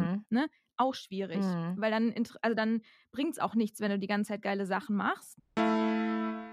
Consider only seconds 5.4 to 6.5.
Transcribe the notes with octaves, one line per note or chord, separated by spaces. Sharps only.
A3 E4 F5